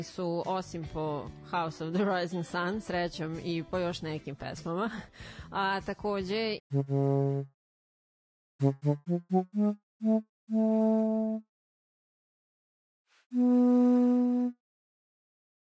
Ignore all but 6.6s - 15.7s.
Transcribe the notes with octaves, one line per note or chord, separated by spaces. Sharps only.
C#3
C#3
C#3
D3
F3
F#3
G#3
A3
A3
B3